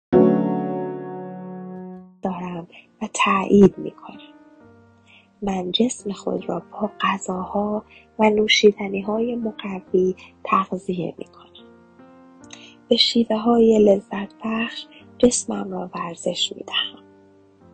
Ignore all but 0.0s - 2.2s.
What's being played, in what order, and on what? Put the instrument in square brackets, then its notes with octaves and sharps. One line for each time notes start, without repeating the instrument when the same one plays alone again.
[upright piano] D3 A3 C#4 F#4 B4 [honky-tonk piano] F#3